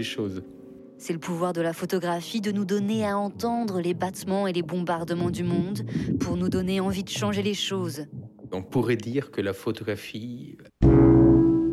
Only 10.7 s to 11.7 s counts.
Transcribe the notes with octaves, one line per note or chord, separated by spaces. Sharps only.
B1 C#3 E4